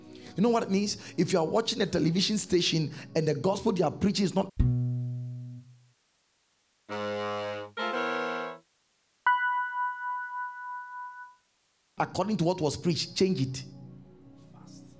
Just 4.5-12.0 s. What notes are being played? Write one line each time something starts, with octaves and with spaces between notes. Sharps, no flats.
B2
G#2
G#3 A3 F4 A4 A#4 C5
E3 B3 E4 A#4 C5 C#5
B5 F#6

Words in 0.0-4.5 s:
You know what it means? If you are watching a television station and the gospel they are preaching is not